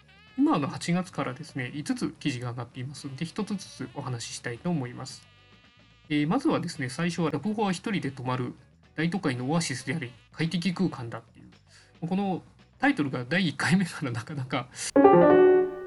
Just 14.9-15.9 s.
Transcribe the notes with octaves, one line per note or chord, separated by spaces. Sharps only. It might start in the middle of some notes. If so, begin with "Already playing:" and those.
C#4
G4
F3
D4
F#4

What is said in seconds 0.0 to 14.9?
今の8月からですね、5つ記事が上がっていますので、1つずつお話ししたいと思います。えー、まずはですね、最初はラブホは1人で泊まる 大都会のオアシスであり、快適空間だっていう。この タイトルが第1回目からなかなか